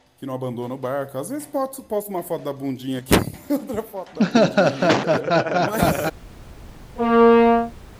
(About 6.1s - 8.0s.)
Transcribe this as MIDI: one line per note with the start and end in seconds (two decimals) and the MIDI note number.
6.99 7.63 58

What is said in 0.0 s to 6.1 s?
Que não abandonam o barco. Às vezes posto, posto uma foto da bundinha aqui, outra foto da bundinha.